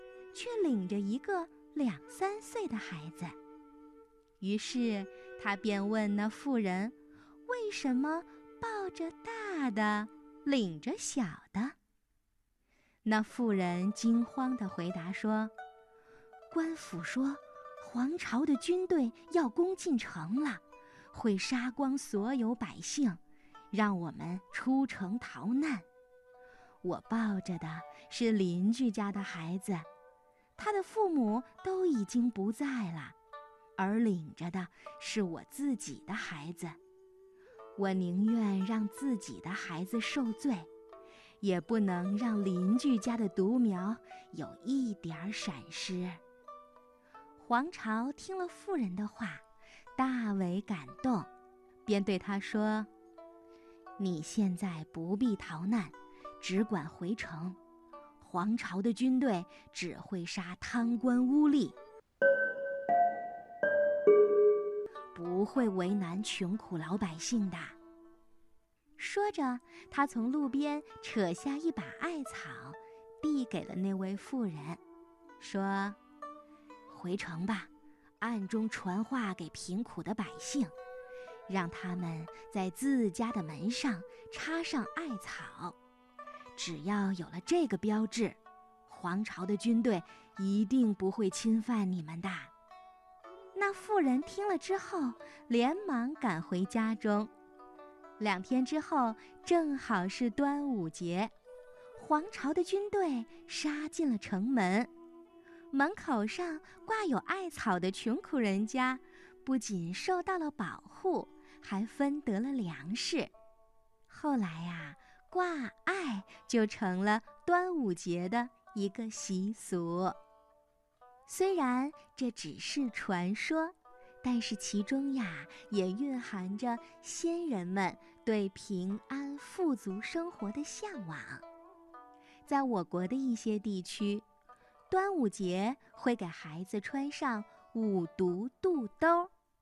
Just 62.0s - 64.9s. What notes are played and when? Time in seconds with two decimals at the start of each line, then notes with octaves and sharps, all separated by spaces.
62.22 C#5
62.89 F5
63.63 D5
64.07 G#4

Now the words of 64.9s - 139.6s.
不会为难穷苦老百姓的。”说着，他从路边扯下一把艾草，递给了那位妇人，说：“回城吧，暗中传话给贫苦的百姓，让他们在自家的门上插上艾草。只要有了这个标志，皇朝的军队一定不会侵犯你们的。”那妇人听了之后，连忙赶回家中。两天之后，正好是端午节，皇朝的军队杀进了城门，门口上挂有艾草的穷苦人家，不仅受到了保护，还分得了粮食。后来呀，挂艾就成了端午节的一个习俗。虽然这只是传说。但是其中呀，也蕴含着先人们对平安富足生活的向往。在我国的一些地区，端午节会给孩子穿上五毒肚兜。